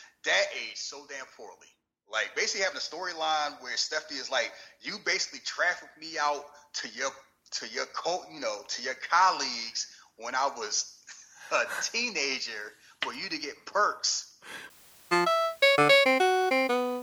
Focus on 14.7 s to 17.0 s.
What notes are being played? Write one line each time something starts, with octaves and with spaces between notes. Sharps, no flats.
F3
E5
C#5
D3
C#5
C4
F#4
C4
B3